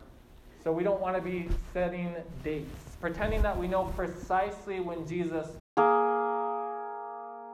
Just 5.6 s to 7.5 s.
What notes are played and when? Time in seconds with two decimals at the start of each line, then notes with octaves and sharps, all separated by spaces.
5.77 A#3 G#4